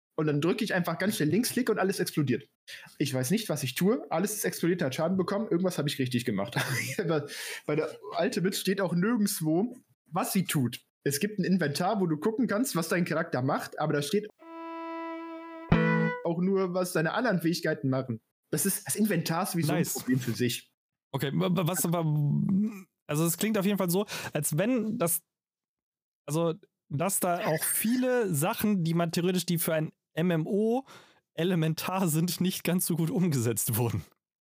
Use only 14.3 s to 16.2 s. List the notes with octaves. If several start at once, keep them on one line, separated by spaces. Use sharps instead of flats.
E4
E3 A3 B4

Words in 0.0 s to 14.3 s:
Und dann drücke ich einfach ganz schnell Linksklick und alles explodiert. Ich weiß nicht, was ich tue. Alles ist explodiert, hat Schaden bekommen. Irgendwas habe ich richtig gemacht. Bei der Ultimate steht auch nirgendwo, was sie tut. Es gibt ein Inventar, wo du gucken kannst, was dein Charakter macht, aber da steht